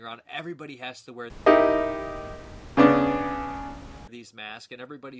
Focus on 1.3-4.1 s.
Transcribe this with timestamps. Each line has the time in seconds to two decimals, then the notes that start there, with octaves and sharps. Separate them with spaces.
1.46 D#4 E4 G4 A#4 D#5
2.77 C#3 B3 C#4 D4